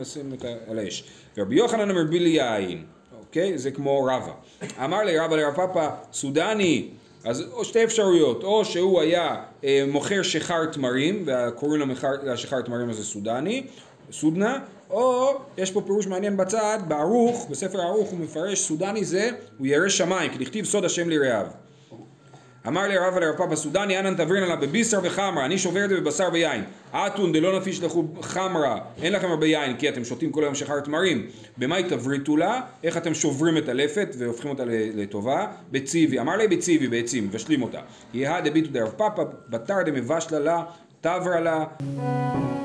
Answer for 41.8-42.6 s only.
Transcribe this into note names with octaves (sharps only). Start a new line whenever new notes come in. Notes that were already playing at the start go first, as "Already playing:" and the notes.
Already playing: C#3
B3
B2 C#4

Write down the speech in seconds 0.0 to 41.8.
לשים את ה- על האש. ורבי יוחנן אמר מבלי יין, אוקיי? זה כמו רבא. אמר לי רבא לרב פאפא, סודני, אז שתי אפשרויות, או שהוא היה אה, מוכר שיכר תמרים, וקוראים לשיכר תמרים הזה סודני, סודנה, או יש פה פירוש מעניין בצד, בערוך, בספר הערוך הוא מפרש סודני זה, הוא ירא שמיים, כי לכתיב סוד השם לרעיו. אמר לי רבא לרב פאפא סודני, אנן תברנה לה בבישר וחמרה, אני שובר את זה בבשר ויין. אתון דלא נפיש לכו חמרה, אין לכם הרבה יין, כי אתם שותים כל היום שחר תמרים. במאי תבריתו לה, איך אתם שוברים את הלפת והופכים אותה לטובה? בציבי, אמר לי בציבי, בעצים, מבשלים אותה. יהא דביטו דרב פאפא, בתר דמבשלה לה, תברה לה,